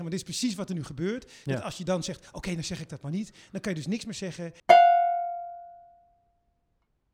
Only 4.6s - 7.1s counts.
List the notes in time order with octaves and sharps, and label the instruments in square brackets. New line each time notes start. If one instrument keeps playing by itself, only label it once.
[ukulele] F5 F#5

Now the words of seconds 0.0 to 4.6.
Maar dit is precies wat er nu gebeurt. Ja. Dat als je dan zegt, oké, dan zeg ik dat maar niet. Dan kan je dus niks meer zeggen.